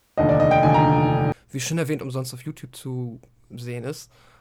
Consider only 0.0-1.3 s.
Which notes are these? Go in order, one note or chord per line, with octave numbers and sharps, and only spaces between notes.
F1 D#2 D3 D#5
D5
D#5
G5
F1 D#2 D3 G#5
A#5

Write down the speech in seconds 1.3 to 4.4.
wie schon erwähnt, umsonst auf YouTube zu sehen ist.